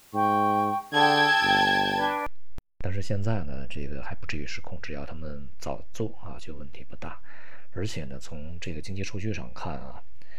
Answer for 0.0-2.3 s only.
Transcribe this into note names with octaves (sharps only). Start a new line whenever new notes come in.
G#2 G5 C#6
D3 G#4 G5 A5 E6 G#6
G1
D4 B4 D5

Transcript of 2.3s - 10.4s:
但是现在呢，这个还不至于失控，只要他们早做啊，就问题不大。而且呢，从这个经济数据上看啊，